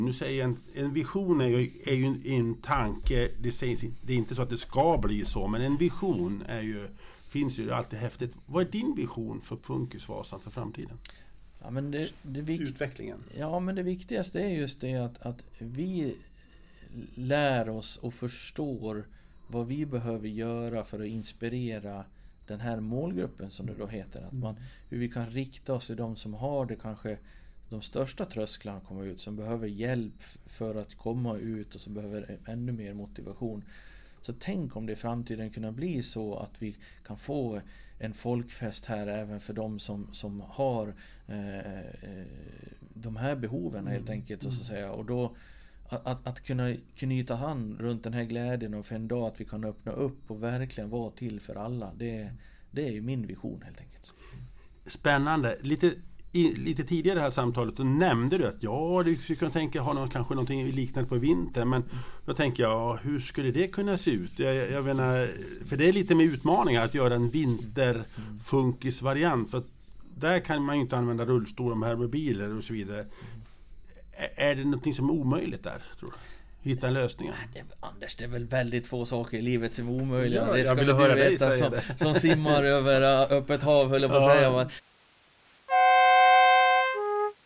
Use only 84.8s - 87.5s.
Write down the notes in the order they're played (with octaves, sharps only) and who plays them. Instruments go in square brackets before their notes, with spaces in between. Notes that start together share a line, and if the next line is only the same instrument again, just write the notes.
[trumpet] C5 [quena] F#5
[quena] G#4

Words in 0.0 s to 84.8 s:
Nu säger jag en, en vision är ju, är ju en, tanke. Det, sägs, det är inte så att det ska bli så, men en vision är ju finns ju alltid häftigt. Vad är din vision för Funkisvasan för framtiden? Ja, men det, det vikt... Utvecklingen? Ja, men det viktigaste är just det att, att vi lär oss och förstår vad vi behöver göra för att inspirera den här målgruppen som det då heter. Att man, hur vi kan rikta oss till de som har det kanske de största trösklarna att komma ut, som behöver hjälp för att komma ut och som behöver ännu mer motivation. Så tänk om det i framtiden kunna bli så att vi kan få en folkfest här även för de som, som har eh, eh de här behoven helt mm. enkelt. Så att mm. säga. Och då att, att, att kunna knyta hand runt den här glädjen och för en dag att vi kan öppna upp och verkligen vara till för alla. Det, det är ju min vision helt enkelt. Spännande. Lite i, lite tidigare i det här samtalet så nämnde du att ja, du skulle kunna tänka ha någon, kanske någonting liknande på vintern. Men då tänker jag, hur skulle det kunna se ut? Jag, jag, jag menar, för det är lite med utmaningar att göra en vinterfunkisvariant. För där kan man ju inte använda rullstol med mobiler och så vidare. Är det någonting som är omöjligt där, tror du? Hitta en lösning? Det, Anders, det är väl väldigt få saker i livet som är omöjliga. Ja, det ska du höra veta som, som, simmar över äh, öppet hav, höll jag på att säga.